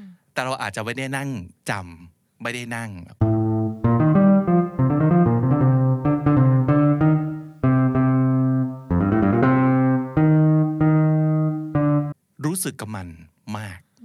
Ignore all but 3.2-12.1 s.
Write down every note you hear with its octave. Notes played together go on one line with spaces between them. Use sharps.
A2
A#2
D#3
G3
F3
C3
D3
D#3
F3
A#2
C3
D3
C3
D3
D3
C3
D3
D#3
C3
C3
F2
G2
A2
G2
A#2
C3
D#3
D#3
D3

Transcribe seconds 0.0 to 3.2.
แต่เราอาจจะไม่ได้นั่งจำไม่ได้นั่ง